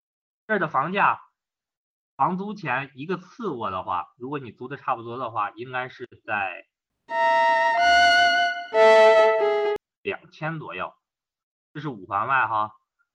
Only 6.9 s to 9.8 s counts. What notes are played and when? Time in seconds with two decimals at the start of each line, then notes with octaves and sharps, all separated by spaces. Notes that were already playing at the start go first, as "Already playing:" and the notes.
7.12 E5 A#5
7.76 F5 F#6
8.76 A4 E5
9.40 G#4